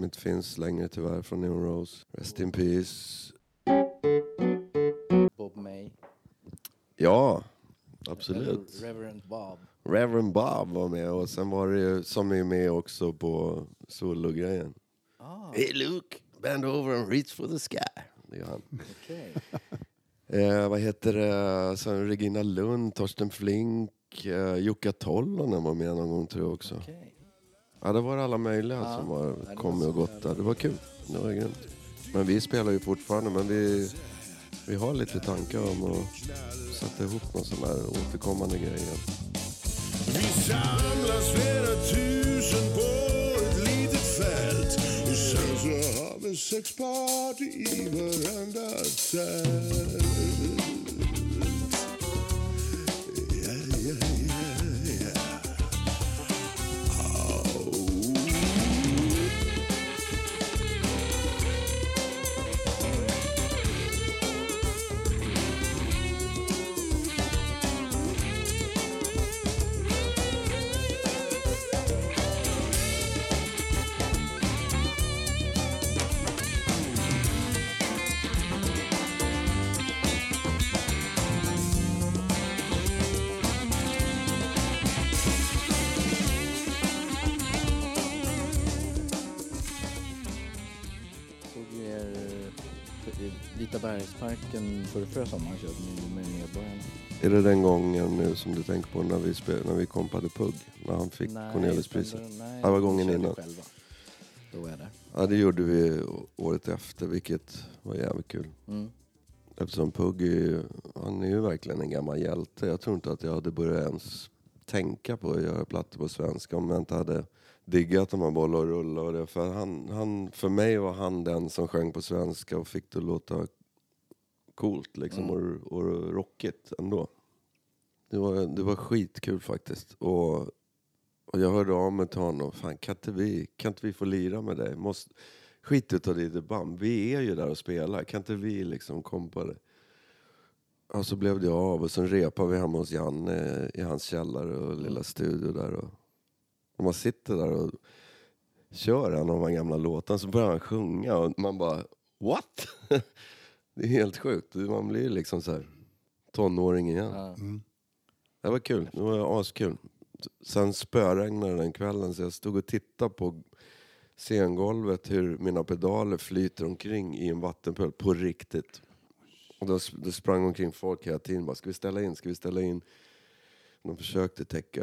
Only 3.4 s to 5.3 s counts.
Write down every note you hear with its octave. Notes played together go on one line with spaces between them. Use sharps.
G3 C#4 G4
D3
F#3 B3 D4
D3
F#3 B3